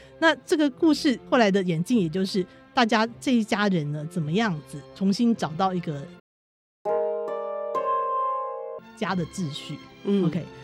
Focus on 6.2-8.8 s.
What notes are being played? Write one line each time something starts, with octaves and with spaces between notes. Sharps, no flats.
G#3 A#4
D5
C5 C#5